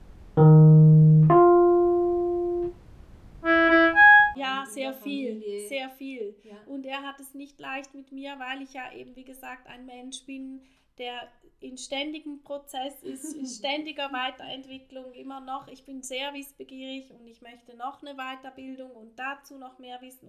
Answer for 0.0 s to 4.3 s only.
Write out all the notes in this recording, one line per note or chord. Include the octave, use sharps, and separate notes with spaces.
D#3
F4
E4
E4
G#5